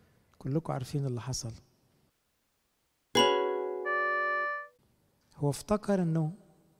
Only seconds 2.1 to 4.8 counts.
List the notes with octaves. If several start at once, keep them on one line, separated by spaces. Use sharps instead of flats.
C#4 F#4 G#4 B4 B5 F7
D5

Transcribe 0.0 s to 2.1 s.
كلكم عارفين اللي حصل.